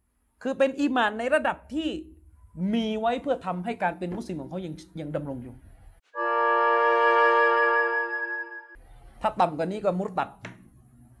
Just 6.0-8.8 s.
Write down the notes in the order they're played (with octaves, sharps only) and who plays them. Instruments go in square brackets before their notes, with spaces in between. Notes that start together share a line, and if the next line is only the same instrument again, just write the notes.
[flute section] F4 A5 G#6 [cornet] A#4 [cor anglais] D5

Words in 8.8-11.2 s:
ถ้าต่ำกว่านี้ก็มุตตัด